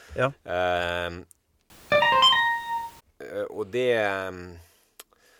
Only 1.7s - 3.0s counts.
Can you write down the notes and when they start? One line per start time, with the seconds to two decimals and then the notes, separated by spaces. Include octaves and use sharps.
1.92 D5
2.02 A#5
2.12 C5
2.22 C6
2.32 A#5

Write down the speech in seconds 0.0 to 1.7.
Ja. Eh,